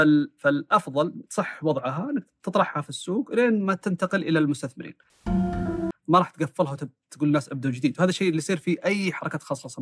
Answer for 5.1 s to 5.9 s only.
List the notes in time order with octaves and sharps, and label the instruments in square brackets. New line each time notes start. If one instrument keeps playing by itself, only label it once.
[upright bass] F#3 [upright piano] F4
[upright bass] C4
[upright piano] E4